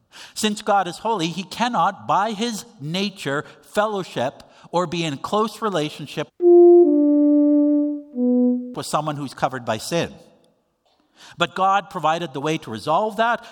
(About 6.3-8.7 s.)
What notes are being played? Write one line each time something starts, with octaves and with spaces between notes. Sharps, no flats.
F4
D4
B3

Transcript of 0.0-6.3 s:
Since God is holy, he cannot, by his nature, fellowship or be in close relationship